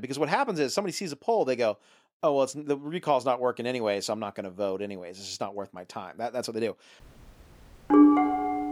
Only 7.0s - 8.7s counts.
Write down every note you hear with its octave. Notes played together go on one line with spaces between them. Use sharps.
D4 G#4
F#5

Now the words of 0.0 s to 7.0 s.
Because what happens is somebody sees a poll, they go, "Oh well, it's the recall's not working anyway, so I'm not going to vote anyways. It's just not worth my time." That, that's what they do.